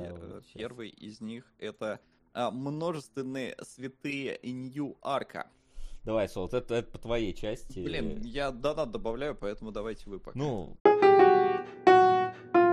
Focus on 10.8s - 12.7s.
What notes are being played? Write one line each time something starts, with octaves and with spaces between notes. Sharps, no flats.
G#4
G4
F#4
F#4
F4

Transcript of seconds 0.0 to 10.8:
э, вот первый из них это а, множественные святые Нью Арка. Давай, Солт, это, это по твоей части. Блин, я донат добавляю, поэтому давайте вы пока. Ну,